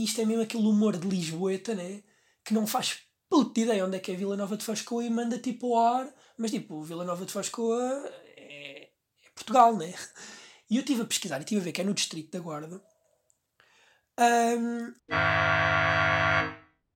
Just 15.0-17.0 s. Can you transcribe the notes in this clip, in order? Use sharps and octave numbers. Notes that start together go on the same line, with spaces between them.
F2 G#2 D#3 E5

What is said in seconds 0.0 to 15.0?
e isto é mesmo aquele humor de Lisboeta, né? Que não faz puta ideia onde é que é Vila Nova de Foscoa e manda tipo ao ar, mas tipo, Vila Nova de Foscoa é, é Portugal, né? E eu estive a pesquisar e estive a ver que é no Distrito da Guarda. Ahm,